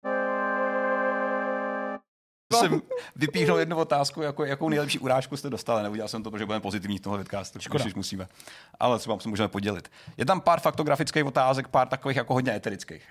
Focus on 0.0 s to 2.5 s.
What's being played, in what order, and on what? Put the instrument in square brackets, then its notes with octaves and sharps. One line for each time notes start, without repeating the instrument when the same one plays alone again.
[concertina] G#3 C4 D5 [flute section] C5